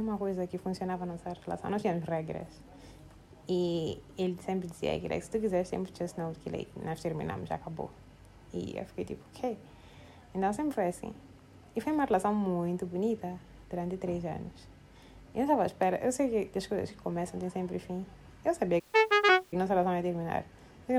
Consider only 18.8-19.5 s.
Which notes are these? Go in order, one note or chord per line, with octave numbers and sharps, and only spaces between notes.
A4
G#4
G#4
F#4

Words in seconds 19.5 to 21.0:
que nossa relação ia terminar. Eu